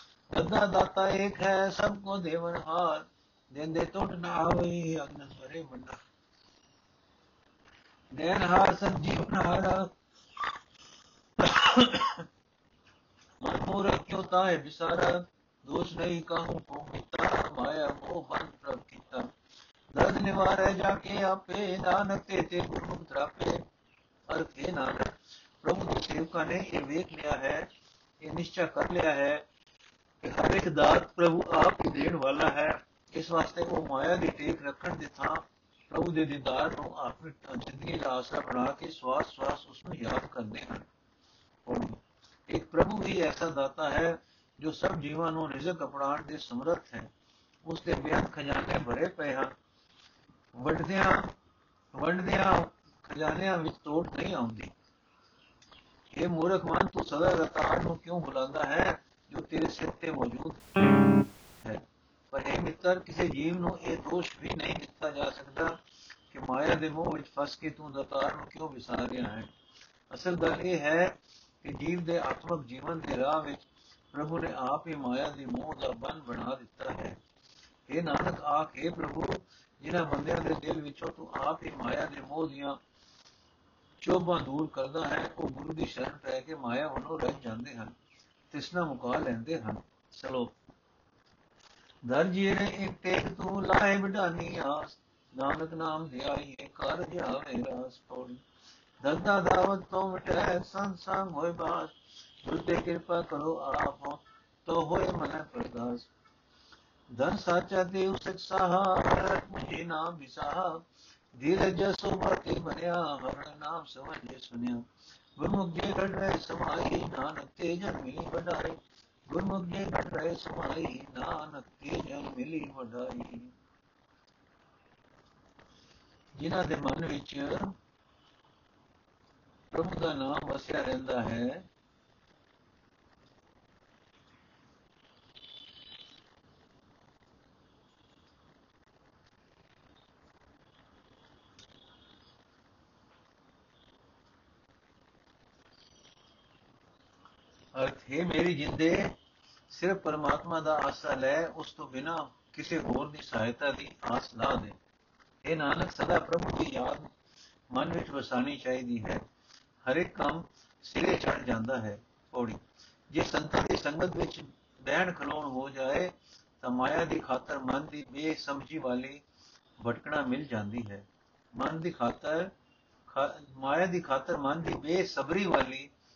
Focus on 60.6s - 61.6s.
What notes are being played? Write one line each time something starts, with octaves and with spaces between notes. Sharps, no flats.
G#2 C#3 G3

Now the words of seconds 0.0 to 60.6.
ਅੱਧਾ ਦਾਤਾ ਏਕ ਹੈ ਸਭ ਕੋ ਦੇਵਨ ਹਾਰ ਦੇਂਦੇ ਟੁੱਟ ਨਾ ਆਵੇ ਅਗਨ ਸਰੇ ਮੰਡਾ ਨੈਣ ਹਾਰ ਸਭ ਜੀਵਨ ਹਾਰ ਮਨਮੂਰ ਕਿਉ ਤਾਏ ਵਿਸਾਰਾ ਦੋਸ਼ ਨਹੀਂ ਕਾਹੂ ਕੋ ਕੀਤਾ ਮਾਇਆ ਮੋਹ ਬਨ ਪ੍ਰਭ ਕੀਤਾ ਦਰਦ ਨਿਵਾਰੇ ਜਾ ਕੇ ਆਪੇ ਨਾਨਕ ਤੇ ਤੇ ਗੁਰਮੁਖ ਤਰਾਪੇ ਅਰਥ ਹੈ ਨਾਨਕ, ਪ੍ਰਭੂ ਦੇ ਸੇਵਕਾਂ ਨੇ ਇਹ ਵੇਖ ਲਿਆ ਹੈ, ਇਹ ਨਿਸ਼ਚੈ ਕਰ ਲਿਆ ਹੈ ਕਿ ਹਰ ਇੱਕ ਦਾਤ ਪ੍ਰਭੂ ਆਪ ਹੀ ਦੇਣ ਵਾਲਾ ਹੈ। ਇਸ ਵਾਸਤੇ ਉਹ ਮਾਇਆ ਦੀ ਟੇਕ ਰੱਖਣ ਦੇ ਥਾਂ ਪ੍ਰਭੂ ਦੇ ਦੀਦਾਰ ਨੂੰ ਆਪਣੀ ਜ਼ਿੰਦਗੀ ਦਾ ਆਸਰਾ ਬਣਾ ਕੇ ਸਵਾਸ ਸਵਾਸ ਉਸ ਨੂੰ ਯਾਦ ਕਰਦੇ ਹਨ। ਇੱਕ ਪ੍ਰਭੂ ਹੀ ਐਸਾ ਦਾਤਾ ਹੈ ਜੋ ਸਭ ਜੀਵਾਂ ਨੂੰ ਰਿਜ਼ਕ ਅਪਣਾਉਣ ਦੇ ਸਮਰੱਥ ਹੈ। ਉਸ ਦੇ ਬੇਅੰਤ ਖਜ਼ਾਨੇ ਭਰੇ ਪਏ ਹਨ। ਵੰਡਦਿਆਂ ਵੰਡਦਿਆਂ ਖਜ਼ਾਨਿਆਂ ਵਿੱਚ ਤੋੜ ਨਹੀਂ ਆਉਂਦੀ। ਇਹ ਮੂਰਖ ਮਨ ਤੂੰ ਸਦਾ ਰਤਾੜ ਨੂੰ ਕਿਉਂ ਬੁਲਾਉਂਦਾ ਹੈ, ਜੋ ਤੇਰੇ ਸਿਰ ਤੇ ਮੌਜੂਦ